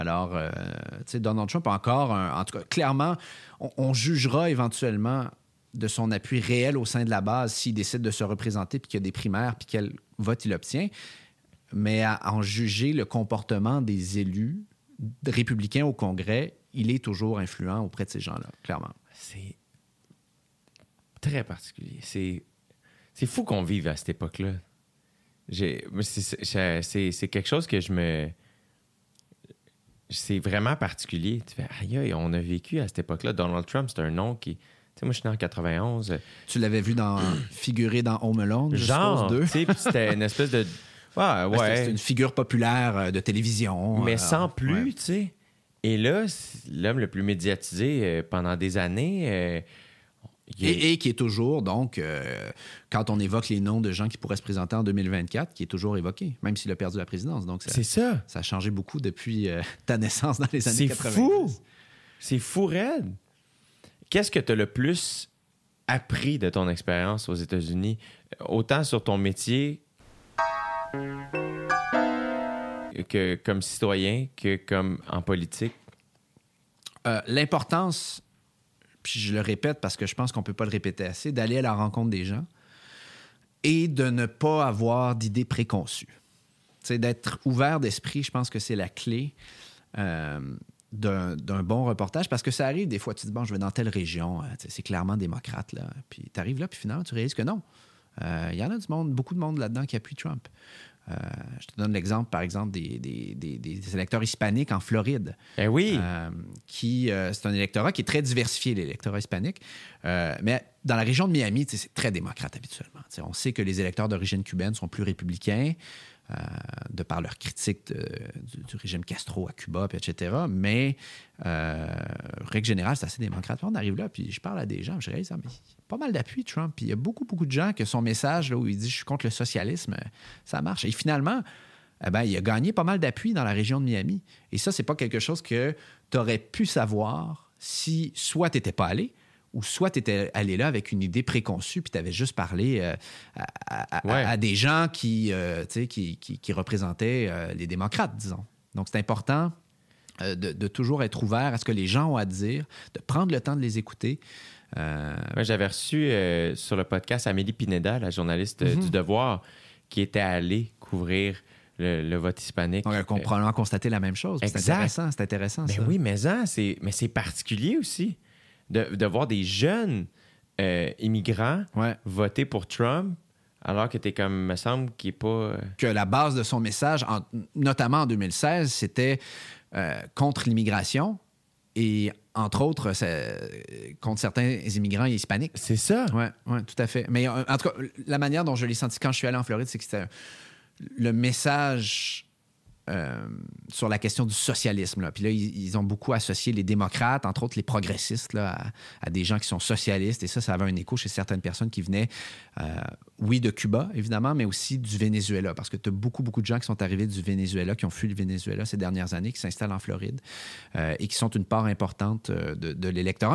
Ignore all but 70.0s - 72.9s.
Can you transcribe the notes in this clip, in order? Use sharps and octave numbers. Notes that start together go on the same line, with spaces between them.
E5 G#5 A#5 C#6 D#6 G6
C#3
D#3 F#4 C5 E7
F#5 G5 D6 F#6 G#6
B3 D#4 C5 E5 F5 A5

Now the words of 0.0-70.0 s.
Alors, tu sais, Donald Trump a encore, un- en tout cas, clairement, on jugera éventuellement de son appui réel au sein de la base s'il décide de se représenter puis qu'il y a des primaires puis quel vote il obtient. Mais à en juger le comportement des élus républicains au Congrès, il est toujours influent auprès de ces gens-là, clairement. C'est très particulier. C'est fou qu'on vive à cette époque-là. C'est quelque chose que je me. C'est vraiment particulier. Tu fais, aïe, aïe, on a vécu à cette époque-là. Donald Trump, c'est un nom qui. Sais, moi, je suis né en 91. Tu l'avais vu dans, figurer dans Home Alone, Genre, tu sais, c'était une espèce de. Ouais, c'était-. C'est une figure populaire euh, de télévision. mais euh, sans plus, ouais. tu sais. Et là, c'est l'homme le plus médiatisé euh, pendant des années. Et, et qui est toujours, donc, euh, quand on évoque les noms de gens qui pourraient se présenter en 2024, qui est toujours évoqué, même s'il a perdu la présidence. Donc, c'est ça. ça a changé beaucoup depuis euh, ta naissance dans les années C'est 90. fou! C'est fou raide. Qu'est-ce que tu as le plus appris de ton expérience aux États-Unis, autant sur ton métier